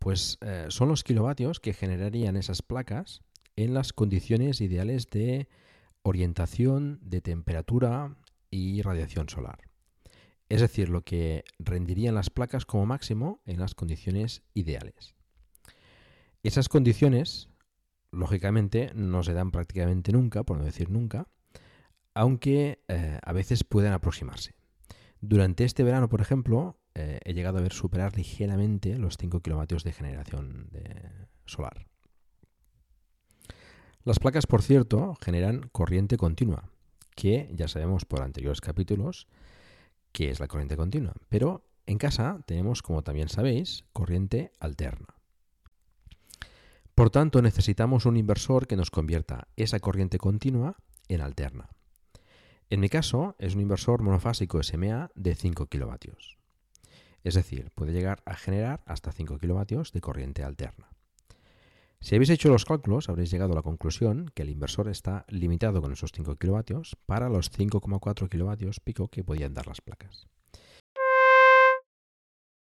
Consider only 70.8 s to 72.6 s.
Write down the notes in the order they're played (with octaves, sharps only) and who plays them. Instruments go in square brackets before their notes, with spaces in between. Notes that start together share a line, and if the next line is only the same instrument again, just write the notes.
[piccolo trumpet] C5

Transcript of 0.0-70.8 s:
Pues eh, son los kilovatios que generarían esas placas en las condiciones ideales de orientación, de temperatura y radiación solar. Es decir, lo que rendirían las placas como máximo en las condiciones ideales. Esas condiciones, lógicamente, no se dan prácticamente nunca, por no decir nunca, aunque eh, a veces pueden aproximarse. Durante este verano, por ejemplo, eh, he llegado a ver superar ligeramente los 5 kilovatios de generación de solar. Las placas, por cierto, generan corriente continua, que ya sabemos por anteriores capítulos que es la corriente continua. Pero en casa tenemos, como también sabéis, corriente alterna. Por tanto, necesitamos un inversor que nos convierta esa corriente continua en alterna. En mi caso, es un inversor monofásico SMA de 5 kilovatios. Es decir, puede llegar a generar hasta 5 kilovatios de corriente alterna. Si habéis hecho los cálculos, habréis llegado a la conclusión que el inversor está limitado con esos 5 kilovatios para los 5,4 kilovatios pico que podían dar las placas.